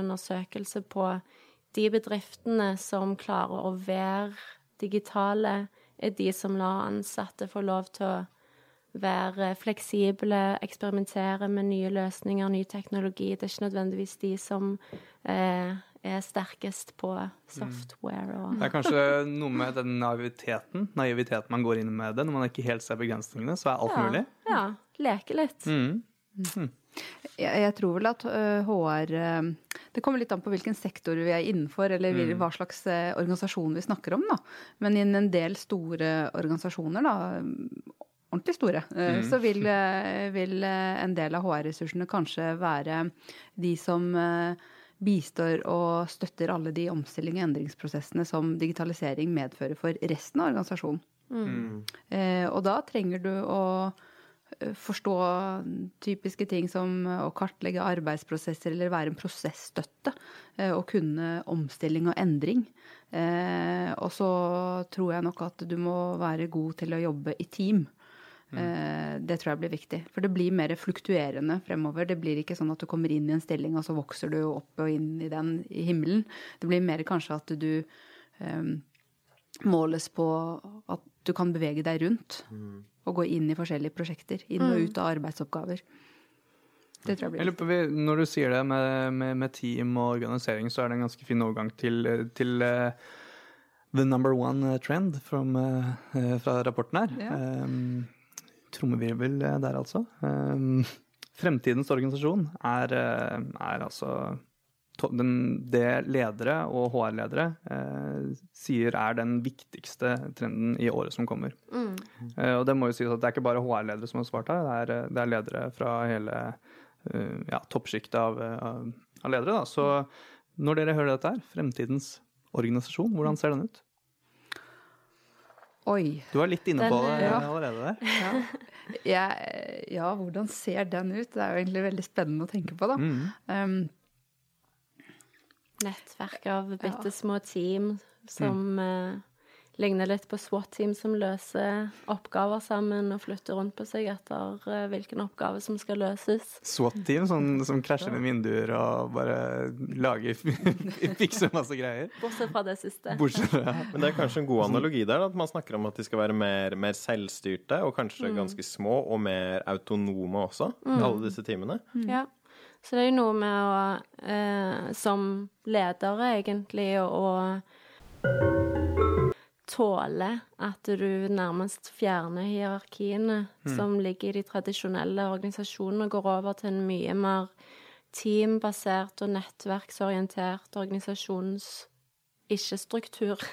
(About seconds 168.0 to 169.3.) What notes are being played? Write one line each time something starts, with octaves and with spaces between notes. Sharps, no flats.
B2 C5 C#5
F2 E4 G4 C#5
E2
D#4
G4 A4 E6
C3 F#4